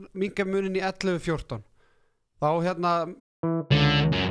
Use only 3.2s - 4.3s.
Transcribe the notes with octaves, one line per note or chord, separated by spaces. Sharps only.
E3
C#2 D3
F#2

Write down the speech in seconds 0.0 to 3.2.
minga munin í 11-14 þá hérna